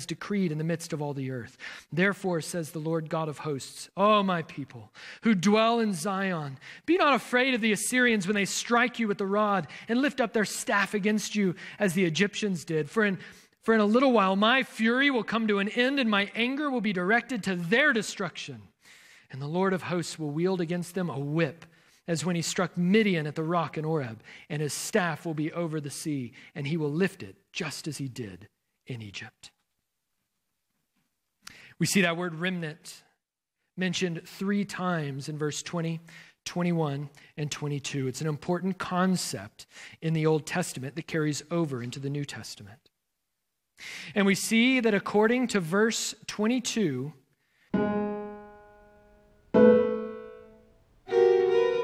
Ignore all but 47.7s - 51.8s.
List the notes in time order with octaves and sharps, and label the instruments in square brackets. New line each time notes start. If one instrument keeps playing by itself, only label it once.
[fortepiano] G#3
A3 B4
[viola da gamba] F#4 G4 A#4
A#4 B4